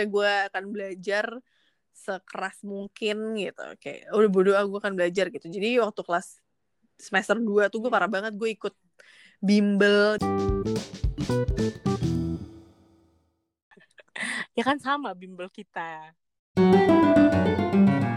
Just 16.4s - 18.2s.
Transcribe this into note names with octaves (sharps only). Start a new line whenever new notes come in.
F#3
G4
E4
D4
D4
F#2
A4
F4
G3
C#3
A#2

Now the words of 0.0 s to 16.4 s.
gue akan belajar sekeras mungkin gitu. Kayak udah bodo ah gue akan belajar gitu. Jadi waktu kelas semester 2 tuh gue parah banget gue ikut bimbel. Ya kan sama bimbel kita.